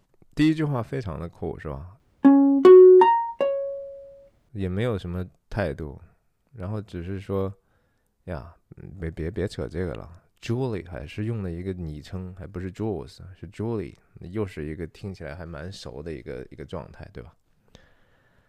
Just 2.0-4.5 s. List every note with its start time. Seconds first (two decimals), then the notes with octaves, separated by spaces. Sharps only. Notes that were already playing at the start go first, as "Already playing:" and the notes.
2.25 C#4
2.65 F#4
3.01 A#5
3.41 C#5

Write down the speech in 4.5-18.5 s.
也没有什么态度，然后只是说，呀，别别别扯这个了。Julie 还是用的一个昵称，还不是 Jules，是 Julie，又是一个听起来还蛮熟的一个一个状态，对吧？